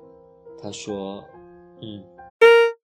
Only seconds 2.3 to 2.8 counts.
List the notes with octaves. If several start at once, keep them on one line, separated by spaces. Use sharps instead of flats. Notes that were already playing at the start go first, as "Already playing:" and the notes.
A#4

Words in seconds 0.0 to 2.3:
他说。嗯，